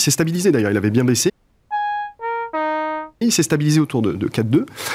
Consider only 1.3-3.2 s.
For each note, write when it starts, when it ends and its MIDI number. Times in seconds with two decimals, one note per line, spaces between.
1.72 2.08 80
2.21 2.45 70
2.54 3.06 63